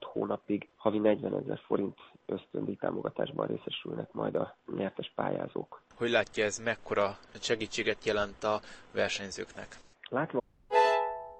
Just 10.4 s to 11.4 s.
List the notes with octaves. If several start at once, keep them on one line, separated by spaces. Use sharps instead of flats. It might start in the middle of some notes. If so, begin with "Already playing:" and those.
G#4 B4 E5 A5